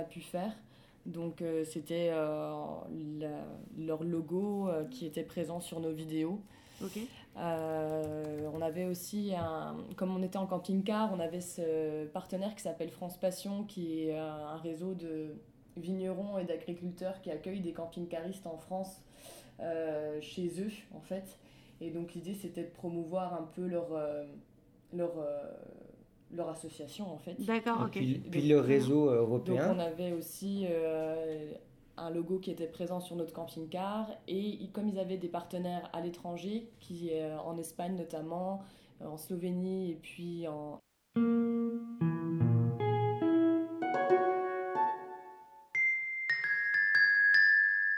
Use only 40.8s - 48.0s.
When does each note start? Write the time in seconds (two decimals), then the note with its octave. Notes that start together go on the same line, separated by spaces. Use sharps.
41.16 A#3
42.01 E3
42.40 A#2
42.80 G#4
43.22 E4
43.82 F#5
43.94 C#5
44.10 F#4
44.75 A5
45.75 C7
46.30 A#6
46.44 G#6
46.74 A6
46.95 G#6
47.34 A6